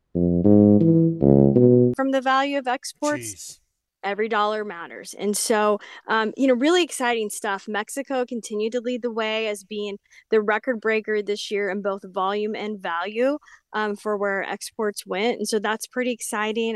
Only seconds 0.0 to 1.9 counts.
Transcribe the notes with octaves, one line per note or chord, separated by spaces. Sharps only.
F2
G#2
E3
C#2
B2